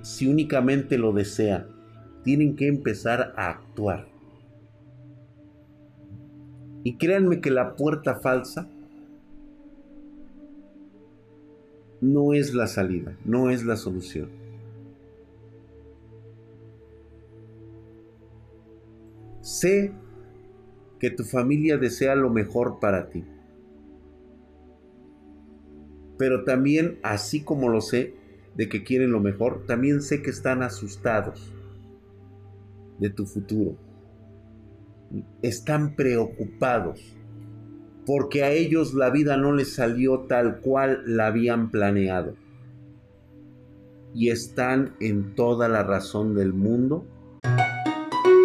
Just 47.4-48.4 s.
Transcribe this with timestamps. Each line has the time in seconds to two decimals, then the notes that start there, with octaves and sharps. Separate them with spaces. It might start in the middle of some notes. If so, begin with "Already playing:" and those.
47.44 B2
47.58 F#5
47.86 D#4
48.12 B5
48.25 F#4